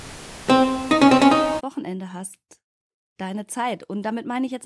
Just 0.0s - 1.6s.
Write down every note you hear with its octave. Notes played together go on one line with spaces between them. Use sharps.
C4
D#4
C#4
C4
C#4
D#4